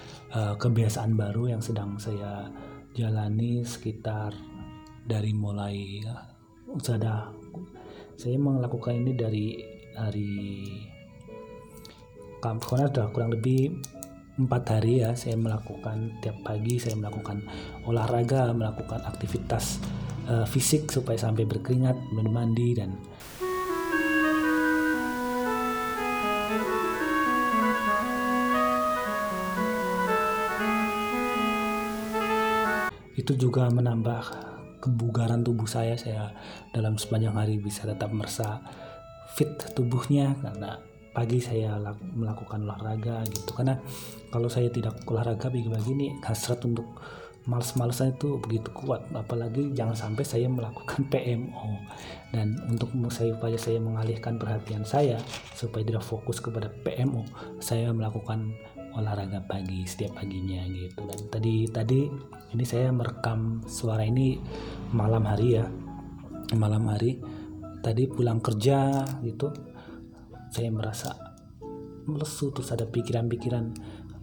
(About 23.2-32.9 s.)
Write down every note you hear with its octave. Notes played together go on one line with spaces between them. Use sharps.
F#4
F#4
E4
D#4 C#5
D#5
C#5
B4
B3
B4
A4
B3 G#4
G#3
A3 A4
B4
F#4 A4
E4
B4
D#4 C#5
B3
A3 C#5
B4
C#5
G#3
B3
C#5
D#5
B4
G#3 C#5
F#3
A3 B4
F#3
B4
G#3 A4
G#3
G#3 F#4
A3 G#4
B3
A3
A4
G#4
A4
G#3 F#4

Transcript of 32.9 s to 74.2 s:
itu juga menambah kebugaran tubuh saya. Saya dalam sepanjang hari bisa tetap merasa fit tubuhnya karena pagi saya melakukan olahraga gitu. Karena kalau saya tidak olahraga pagi-pagi ini hasrat untuk males-malesan itu begitu kuat. Apalagi jangan sampai saya melakukan PMO dan untuk saya supaya saya mengalihkan perhatian saya supaya tidak fokus kepada PMO saya melakukan olahraga pagi setiap paginya gitu. Dan tadi tadi ini saya merekam suara ini malam hari ya. Malam hari. Tadi pulang kerja gitu saya merasa melesu terus ada pikiran-pikiran